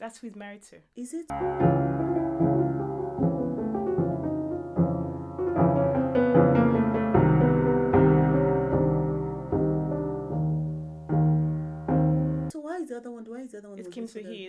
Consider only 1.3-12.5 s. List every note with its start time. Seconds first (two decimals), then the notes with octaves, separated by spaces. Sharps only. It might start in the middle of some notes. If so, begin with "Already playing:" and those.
Already playing: C#2 C#3
1.41 F#4
1.60 C#2 C#3 E3 F4
1.99 E4
2.07 F4
2.16 E4
2.40 C#2 C#3 E3 E4
2.53 F#4
2.59 F4
2.79 G4
2.98 F#4
3.18 C#2 C#3 E3 C4
3.38 B3
3.58 A3
3.74 G4
3.86 F#4
3.98 F2 C#3 E3 F4
4.11 E4
4.23 D#4
4.51 F4
4.76 F2 C#3 E3
5.39 F#4
5.47 F4
5.56 F2 C#3 E3 E4
5.76 C#4
5.95 C4
6.15 B3
6.35 F2 C#3 E3 B3
6.55 A#3
6.75 A3
6.94 A3
7.14 C2 C3 D#3 F#3
7.40 B3
7.66 B3
7.93 C2 C3 D#3 C4
8.33 C#4
8.72 C2 C3 D#3 D4
9.52 C2 C3 D#3 D#4
9.91 D4
10.30 D#2 D#3
11.09 D#2 D#3
11.88 D#2 D#3 C4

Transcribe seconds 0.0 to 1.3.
That's who he's married to. Is it?